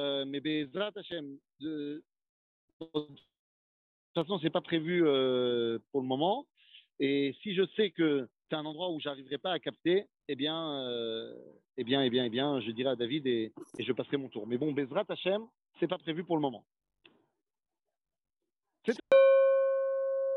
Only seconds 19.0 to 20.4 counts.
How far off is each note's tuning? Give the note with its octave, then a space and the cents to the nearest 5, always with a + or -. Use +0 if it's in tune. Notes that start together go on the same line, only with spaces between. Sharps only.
C#5 -45